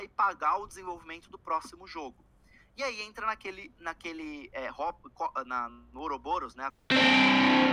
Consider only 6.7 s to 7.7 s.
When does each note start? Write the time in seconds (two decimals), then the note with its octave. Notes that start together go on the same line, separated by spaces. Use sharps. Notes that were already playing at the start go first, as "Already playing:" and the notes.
6.92 C4 D4